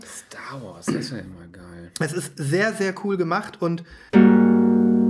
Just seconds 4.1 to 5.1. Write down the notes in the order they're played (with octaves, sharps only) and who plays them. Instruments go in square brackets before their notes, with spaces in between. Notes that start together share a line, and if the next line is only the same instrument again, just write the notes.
[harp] G#2 G3 A#3 F#4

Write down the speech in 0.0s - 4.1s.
Star Wars, das ist ja immer geil. Es ist sehr, sehr cool gemacht und